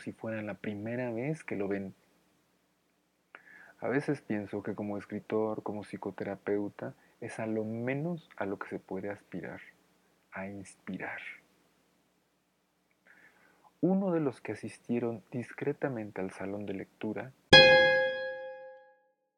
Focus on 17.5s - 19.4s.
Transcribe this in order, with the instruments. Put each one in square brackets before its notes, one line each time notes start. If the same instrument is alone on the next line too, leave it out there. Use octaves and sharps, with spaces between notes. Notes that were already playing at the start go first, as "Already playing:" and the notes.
[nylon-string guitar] C5 [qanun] G#5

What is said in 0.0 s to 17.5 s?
si fuera la primera vez que lo ven. A veces pienso que como escritor, como psicoterapeuta, es a lo menos a lo que se puede aspirar, a inspirar. Uno de los que asistieron discretamente al salón de lectura,